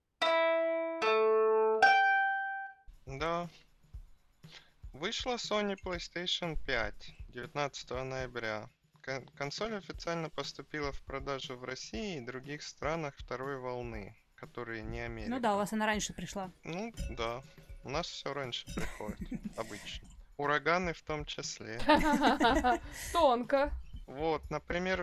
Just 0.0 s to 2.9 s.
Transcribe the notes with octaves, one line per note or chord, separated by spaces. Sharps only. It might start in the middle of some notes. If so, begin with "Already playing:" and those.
E4
A3
G5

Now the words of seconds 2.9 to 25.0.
Да. Вышла Sony PlayStation 5 19 ноября. Кон- Консоль официально поступила в продажу в России и других странах второй волны, которые не Америка. Ну да, у вас она раньше пришла. Ну да, у нас все раньше приходит, обычно. Ураганы в том числе. Тонко. Вот, например,